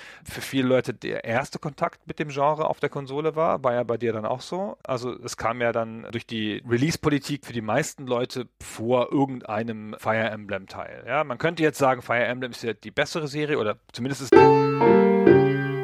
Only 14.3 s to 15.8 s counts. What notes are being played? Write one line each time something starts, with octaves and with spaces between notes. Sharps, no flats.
G4
C#3 A4
A#3
G3
C#3 G4